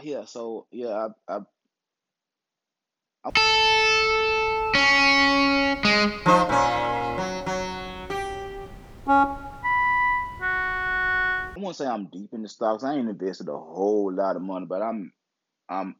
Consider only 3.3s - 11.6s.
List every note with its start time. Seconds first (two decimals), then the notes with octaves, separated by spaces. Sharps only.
3.37 A4
4.75 C#4
5.85 G#3
6.26 F3 D#4 C5
6.49 A#2 C#4
7.18 F#3
7.46 F#3
8.10 G4
9.08 C#4
9.64 B5
10.42 F#4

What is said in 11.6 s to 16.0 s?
won't say I'm deep in the stocks. I ain't invested a whole lot of money, but I'm I'm